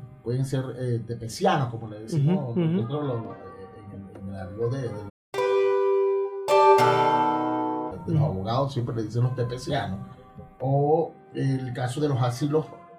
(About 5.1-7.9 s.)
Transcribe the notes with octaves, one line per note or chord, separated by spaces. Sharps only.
G4 B4
G4 D5 A5
B2 D#3 A4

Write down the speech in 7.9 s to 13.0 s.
los abogados siempre le dicen los tepecianos, o el caso de los asilos